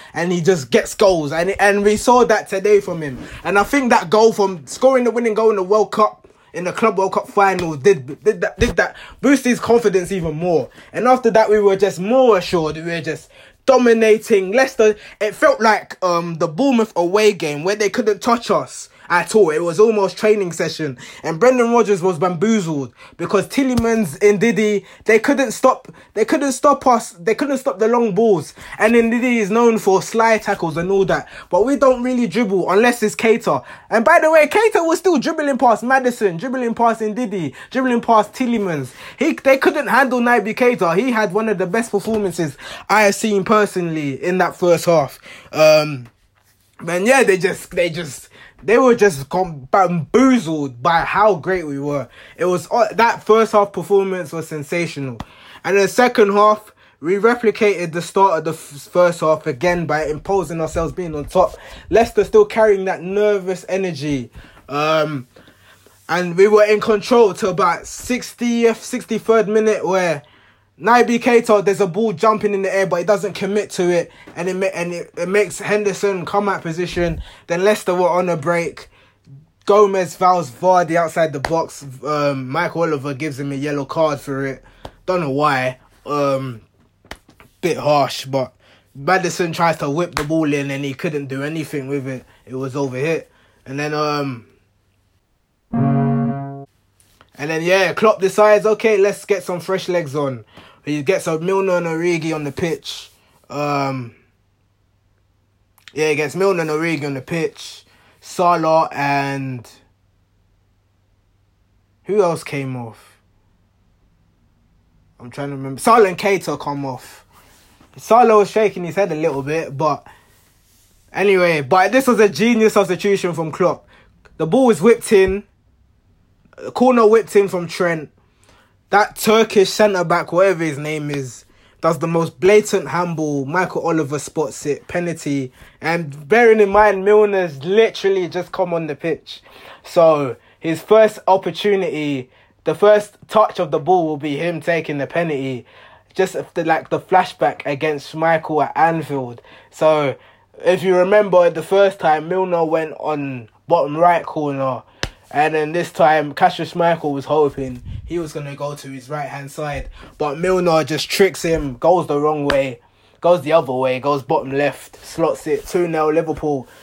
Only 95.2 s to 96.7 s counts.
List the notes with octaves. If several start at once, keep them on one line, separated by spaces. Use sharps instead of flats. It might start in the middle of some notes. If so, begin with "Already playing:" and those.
C#3 A#3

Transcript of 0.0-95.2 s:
and he just gets goals. And, and we saw that today from him. And I think that goal from scoring the winning goal in the World Cup in the Club World Cup final did did that did that boost his confidence even more. And after that, we were just more assured. We were just dominating Leicester. It felt like um the Bournemouth away game where they couldn't touch us at all. It was almost training session. And Brendan Rodgers was bamboozled because Tielemans and Ndidi, they couldn't stop they couldn't stop us. They couldn't stop the long balls. And Ndidi is known for sly tackles and all that. But we don't really dribble unless it's Keita. And by the way, Keita was still dribbling past Maddison, dribbling past Ndidi, dribbling past Tielemans. He they couldn't handle Naby Keita. He had one of the best performances I have seen personally in that first half. Um and yeah, they just they just they were just bamboozled by how great we were. It was uh, that first half performance was sensational, and the second half we replicated the start of the f- first half again by imposing ourselves being on top. Leicester still carrying that nervous energy, um, and we were in control till about 60th, 63rd minute where Naby Keita, there's a ball jumping in the air, but he doesn't commit to it, and it and it, it makes Henderson come out position. Then Leicester were on a break. Gomez fouls Vardy outside the box. Um, Mike Oliver gives him a yellow card for it. Don't know why. Um, bit harsh, but Maddison tries to whip the ball in, and he couldn't do anything with it. It was over hit, and then um,